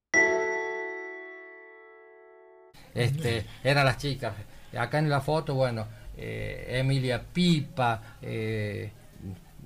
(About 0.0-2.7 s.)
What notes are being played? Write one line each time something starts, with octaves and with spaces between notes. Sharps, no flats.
E4 F#4 A4 B6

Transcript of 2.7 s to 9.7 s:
este, eran las chicas. Acá en la foto, bueno, eh, Emilia Pipa, eh,